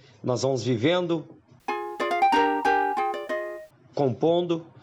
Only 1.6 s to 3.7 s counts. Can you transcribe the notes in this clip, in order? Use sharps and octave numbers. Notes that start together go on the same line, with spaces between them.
F4 G#4 G#5
F4 G#4 D5
F5
G5
D4 G4 A#4 A#5
D4 G4 A#4 G#5
F4 G#4 G5
D5
F4 G#4 D#5